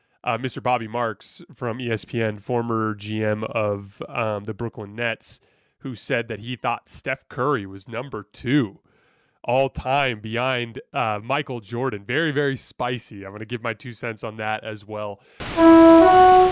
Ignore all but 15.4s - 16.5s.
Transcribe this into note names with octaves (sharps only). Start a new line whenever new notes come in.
E4
F#4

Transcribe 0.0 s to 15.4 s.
uh, Mr. Bobby Marks from ESPN, former GM of um, the Brooklyn Nets, who said that he thought Steph Curry was number two all time behind uh, Michael Jordan. Very, very spicy. I'm going to give my two cents on that as well.